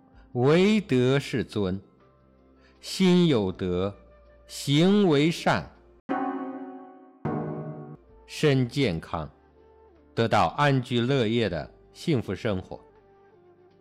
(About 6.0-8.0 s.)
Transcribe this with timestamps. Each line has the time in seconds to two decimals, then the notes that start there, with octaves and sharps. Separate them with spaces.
6.09 C4 C#4 D#4 F#4
7.25 D3 D#3 G#3 A#3 F#4